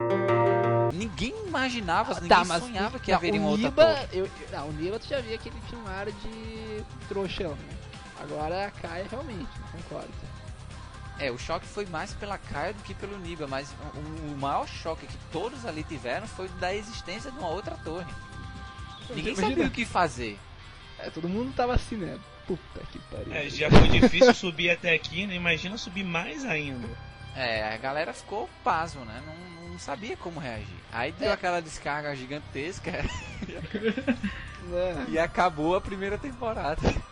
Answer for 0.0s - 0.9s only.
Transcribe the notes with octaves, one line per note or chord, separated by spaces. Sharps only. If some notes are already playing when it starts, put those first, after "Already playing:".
Already playing: A#2 C4
G3
A#2 A#3
G3
A#2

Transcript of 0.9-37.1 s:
Ninguém imaginava, ninguém tá, sonhava que não, haveria uma outra Niba, torre. eu, eu- não, o Niba tu já via que ele tinha um ar de trouxão, né? Agora a Kaia realmente, não concordo. É, o choque foi mais pela Kaia do que pelo Niba, mas o, o maior choque que todos ali tiveram foi da existência de uma outra torre. Ninguém Imagina. sabia o que fazer. É, todo mundo tava assim, né? Puta que pariu. É, já foi difícil subir até aqui, né? Imagina subir mais ainda. É, a galera ficou pasmo, né? Não, não sabia como reagir. Aí deu É. aquela descarga gigantesca Não. e acabou a primeira temporada.